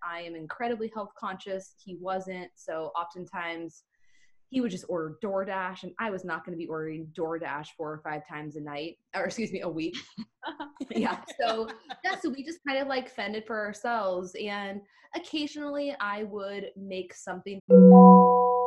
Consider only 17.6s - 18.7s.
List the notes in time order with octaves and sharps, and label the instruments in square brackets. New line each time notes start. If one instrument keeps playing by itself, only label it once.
[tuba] F#3 [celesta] B4
[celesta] F#5 B5